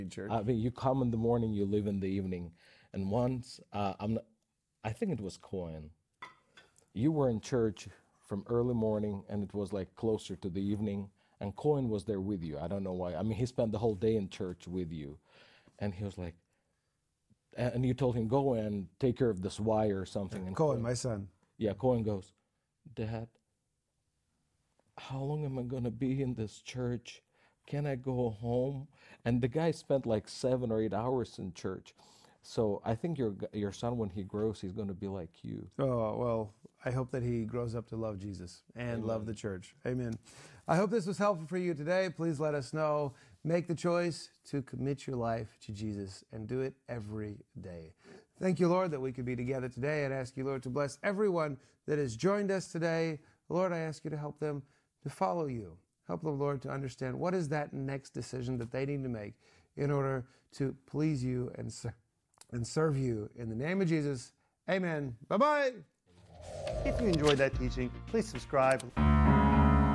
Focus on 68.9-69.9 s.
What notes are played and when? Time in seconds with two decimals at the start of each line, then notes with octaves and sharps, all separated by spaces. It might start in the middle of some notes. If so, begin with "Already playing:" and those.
68.97 D2
69.25 C#3 G#3
69.52 D2